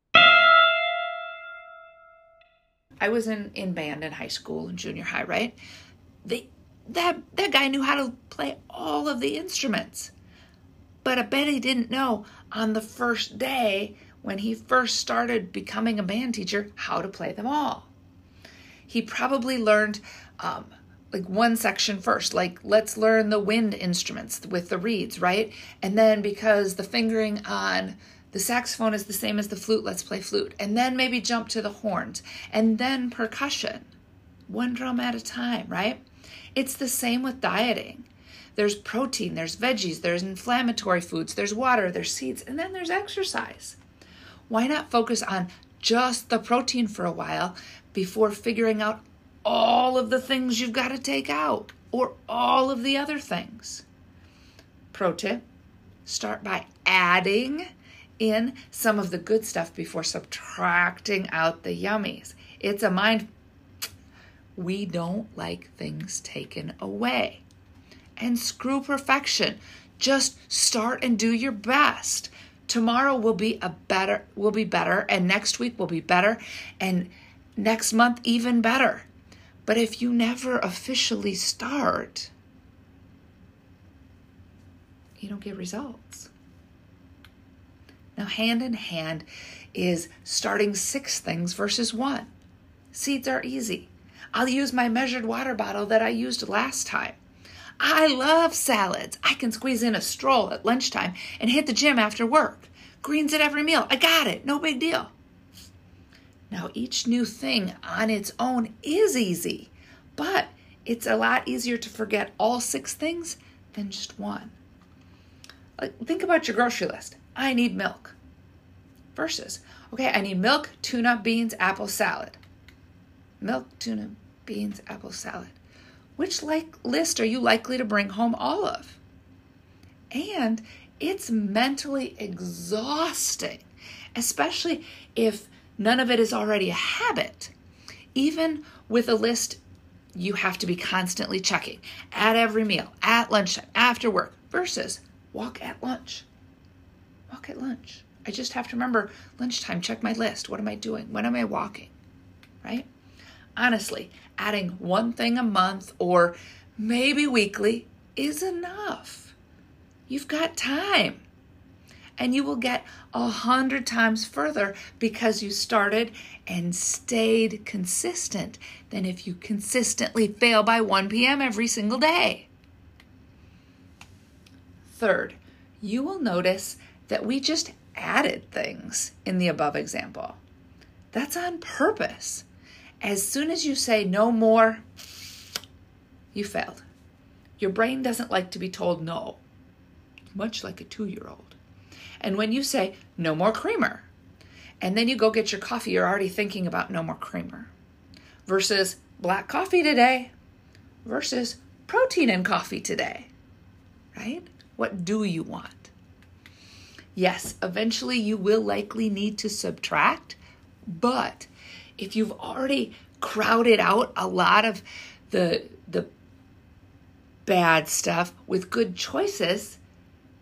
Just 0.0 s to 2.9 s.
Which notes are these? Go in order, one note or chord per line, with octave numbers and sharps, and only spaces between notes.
E5 F5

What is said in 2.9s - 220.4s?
I was in in band in high school and junior high, right? They that that guy knew how to play all of the instruments. But I bet he didn't know on the first day when he first started becoming a band teacher how to play them all. He probably learned um, like one section first, like let's learn the wind instruments with the reeds, right? And then because the fingering on the saxophone is the same as the flute, let's play flute. And then maybe jump to the horns and then percussion, one drum at a time, right? It's the same with dieting. There's protein, there's veggies, there's inflammatory foods, there's water, there's seeds, and then there's exercise. Why not focus on just the protein for a while before figuring out all of the things you've got to take out or all of the other things. Pro tip start by adding in some of the good stuff before subtracting out the yummies. It's a mind. We don't like things taken away. And screw perfection. Just start and do your best. Tomorrow will be a better will be better and next week will be better and next month even better. But if you never officially start, you don't get results. Now, hand in hand is starting six things versus one. Seeds are easy. I'll use my measured water bottle that I used last time. I love salads. I can squeeze in a stroll at lunchtime and hit the gym after work. Greens at every meal. I got it. No big deal. Now, each new thing on its own is easy, but it's a lot easier to forget all six things than just one. Like, think about your grocery list. I need milk. Versus, okay, I need milk, tuna, beans, apple salad. Milk, tuna, beans, apple salad. Which like list are you likely to bring home all of? And it's mentally exhausting, especially if none of it is already a habit. Even with a list you have to be constantly checking at every meal, at lunchtime, after work, versus walk at lunch. Walk at lunch. I just have to remember lunchtime, check my list. What am I doing? When am I walking? Right? Honestly, adding one thing a month or maybe weekly is enough. You've got time. And you will get a hundred times further because you started and stayed consistent than if you consistently fail by 1 p.m. every single day. Third, you will notice that we just added things in the above example. That's on purpose. As soon as you say no more, you failed. Your brain doesn't like to be told no, much like a two year old. And when you say no more creamer, and then you go get your coffee, you're already thinking about no more creamer versus black coffee today versus protein in coffee today, right? What do you want? Yes, eventually you will likely need to subtract, but if you've already crowded out a lot of the the bad stuff with good choices,